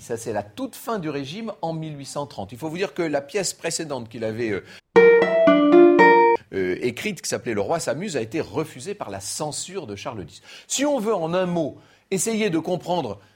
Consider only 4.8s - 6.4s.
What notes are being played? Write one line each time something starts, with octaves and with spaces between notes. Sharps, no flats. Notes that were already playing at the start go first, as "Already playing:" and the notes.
A#4
E5
D4
F4
A#4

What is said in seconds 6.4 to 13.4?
euh, écrite, qui s'appelait Le roi s'amuse, a été refusée par la censure de Charles X. Si on veut, en un mot, essayer de comprendre